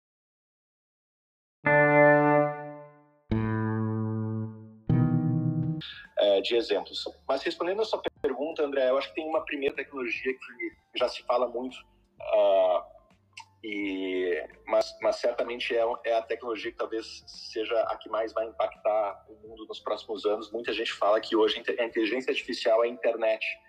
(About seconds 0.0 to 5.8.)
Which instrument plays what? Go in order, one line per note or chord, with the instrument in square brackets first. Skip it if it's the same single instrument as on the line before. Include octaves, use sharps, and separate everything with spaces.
[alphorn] D3 [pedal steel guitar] D4
[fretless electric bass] A2
[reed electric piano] B2 [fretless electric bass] D#3 E3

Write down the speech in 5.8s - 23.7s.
é, de exemplos. Mas respondendo a sua pergunta, André, eu acho que tem uma primeira tecnologia que já se fala muito uh, e, mas, mas certamente é, é a tecnologia que talvez seja a que mais vai impactar o mundo nos próximos anos. Muita gente fala que hoje a inteligência artificial é a internet